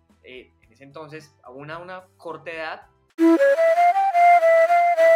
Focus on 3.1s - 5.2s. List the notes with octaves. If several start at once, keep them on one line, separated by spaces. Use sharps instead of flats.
E4
C#5
E5
F5
G5
F5
E5
F5
E5